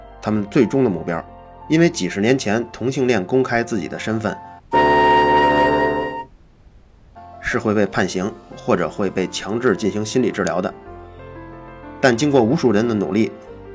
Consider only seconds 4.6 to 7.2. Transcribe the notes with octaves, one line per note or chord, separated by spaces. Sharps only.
D2 C3 A#5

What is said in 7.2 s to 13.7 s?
是会被判刑或者会被强制进行心理治疗的。但经过无数人的努力，